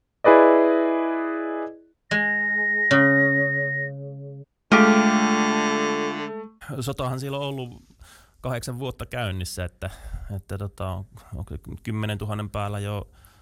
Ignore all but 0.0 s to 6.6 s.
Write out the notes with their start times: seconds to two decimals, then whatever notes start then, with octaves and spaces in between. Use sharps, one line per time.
0.24 E4 G#4 B4 D5 D#5
2.11 G#3 A#6
2.91 C#3
4.72 D3 G#3 A3 F4 G4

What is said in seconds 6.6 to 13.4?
sotahan siellä on ollut kahdeksan vuotta käynnissä, että, että tota, onko kymmenen tuhannen päällä jo